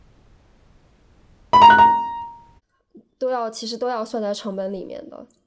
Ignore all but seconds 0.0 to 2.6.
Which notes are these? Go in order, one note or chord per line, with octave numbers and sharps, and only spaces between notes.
B5
A#5
F#6
A#5